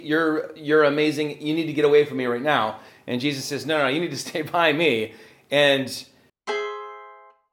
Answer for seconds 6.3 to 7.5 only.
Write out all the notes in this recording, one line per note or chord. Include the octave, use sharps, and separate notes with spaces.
G#4 C5 E5 C6